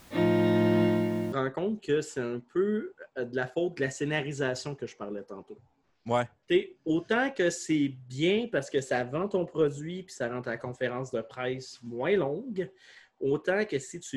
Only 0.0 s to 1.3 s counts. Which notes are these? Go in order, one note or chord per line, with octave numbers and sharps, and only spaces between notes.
A2 F3 D#4